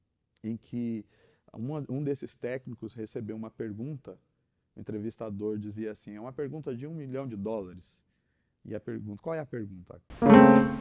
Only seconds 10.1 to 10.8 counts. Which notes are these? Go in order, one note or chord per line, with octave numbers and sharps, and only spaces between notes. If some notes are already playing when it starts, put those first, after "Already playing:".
C#3 A3 A#3 C4